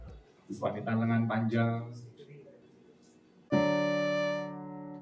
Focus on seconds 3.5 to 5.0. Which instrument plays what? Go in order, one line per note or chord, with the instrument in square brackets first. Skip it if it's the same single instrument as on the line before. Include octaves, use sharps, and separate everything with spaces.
[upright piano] D3 F#3 [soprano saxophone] D5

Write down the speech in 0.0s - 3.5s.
Wanita lengan panjang,